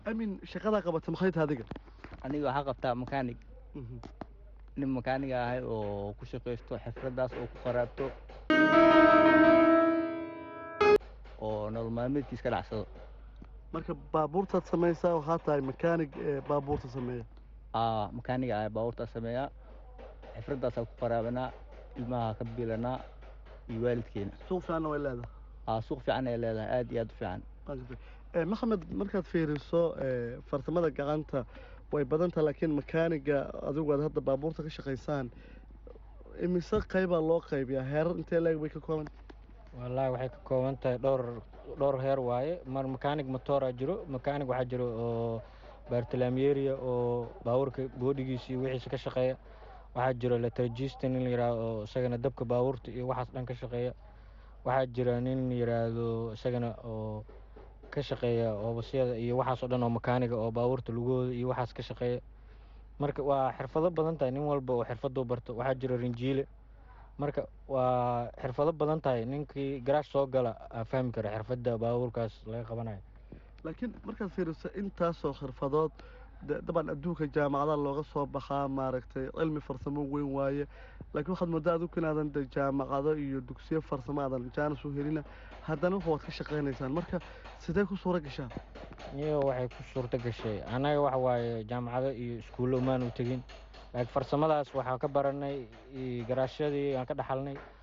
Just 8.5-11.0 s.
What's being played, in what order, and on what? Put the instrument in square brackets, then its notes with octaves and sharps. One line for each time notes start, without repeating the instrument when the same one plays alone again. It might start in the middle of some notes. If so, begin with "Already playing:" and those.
Already playing: [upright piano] D#4
E4
D#4
E4
D#4
E4
G#4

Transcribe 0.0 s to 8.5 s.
Amin shaqadaa qabata tahay adiga. Aniga waxaa qabtaa makaanig. Nin makaaniga ahay oo ku shaqaysto xirfadaas oo ku qaraabto